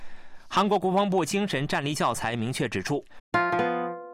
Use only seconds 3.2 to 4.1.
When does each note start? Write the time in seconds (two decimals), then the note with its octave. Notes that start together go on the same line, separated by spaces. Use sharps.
3.34 F3 F4
3.52 F3
3.59 B3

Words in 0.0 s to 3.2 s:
韩国国防部精神战力教材明确指出，